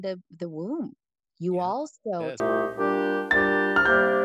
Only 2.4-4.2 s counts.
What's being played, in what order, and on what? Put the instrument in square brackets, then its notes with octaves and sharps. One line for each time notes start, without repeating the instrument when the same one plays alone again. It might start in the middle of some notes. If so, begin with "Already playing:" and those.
Already playing: [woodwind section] C2 A#2 A3 D#4 G4
A#2 G3 D4 G4
[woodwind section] A#2 G3 D4 G4 [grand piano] A6
[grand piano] F6
[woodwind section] C3 G3 A#3 D4 G4 [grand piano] G6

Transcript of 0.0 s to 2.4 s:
the the womb you yeah. also yes.